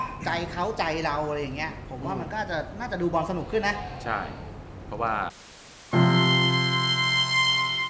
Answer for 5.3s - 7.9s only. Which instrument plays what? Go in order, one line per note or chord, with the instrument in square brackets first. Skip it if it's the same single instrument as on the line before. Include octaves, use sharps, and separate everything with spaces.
[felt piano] C3 F3 [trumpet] C6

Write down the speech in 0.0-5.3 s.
ใจเขาใจเราอะไรอย่างเงี้ย ผมว่ามันก็จะน่าจะดูบอลสนุกขึ้นนะ ใช่เพราะว่า